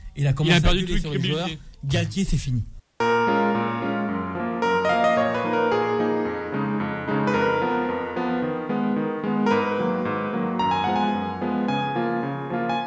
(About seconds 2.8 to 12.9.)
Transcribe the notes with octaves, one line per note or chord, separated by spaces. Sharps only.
A#2 A#4
G#3 C#4 F4
A#2
G#3 C#4 F4
F#2
F3 A#3
F#2 A#4
D#5
F3 A#3 F5
D#5
A#2 C#5
B4
F3 A#3 D#4
A#4
A#2 G#4
F3 A#3 D#4
F2
C#3 G#3 D#4
F2
C#3 G#3 D#4
B4
F2 A#4
F3 B3
F2
F3 B3
D#3
G#3 B3
D#3
G#3 B3
A#4
G#2 B4
D#3 F#3 A#3
G#2
D#3 F#3 A#3
F#2 A#5
G#5
F3 G#3 B3 F#5
G#5
F#2
F3 G#3 B3
C#3 G#5
F3 A#3 F4
C#3
F3 A#3 F4
G#5